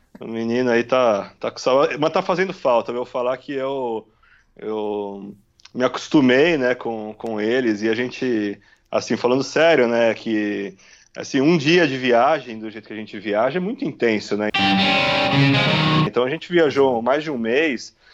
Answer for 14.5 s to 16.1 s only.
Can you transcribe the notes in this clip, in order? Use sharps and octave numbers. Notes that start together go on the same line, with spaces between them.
G2 G4
G3 C#4
C#3
F3 G#3
D#3 F#3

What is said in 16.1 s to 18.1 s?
Então a gente viajou mais de um mês